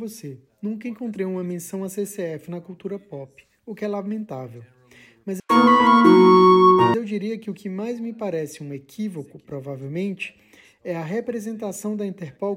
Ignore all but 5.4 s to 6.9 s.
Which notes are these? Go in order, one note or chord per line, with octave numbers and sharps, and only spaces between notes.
A#3 C#6
B3
B5
A#3
C#6
F#3 C#6
A#2 A#5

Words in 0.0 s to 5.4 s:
você. Nunca encontrei uma menção a CCF na cultura pop, o que é lamentável. Mas